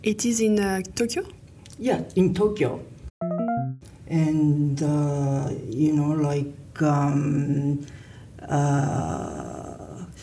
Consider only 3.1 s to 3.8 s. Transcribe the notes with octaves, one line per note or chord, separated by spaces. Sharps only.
F3 E5
D#5
A#3 E5
F5
C3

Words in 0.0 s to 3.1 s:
It is in uh, Tokyo? Yeah, in Tokyo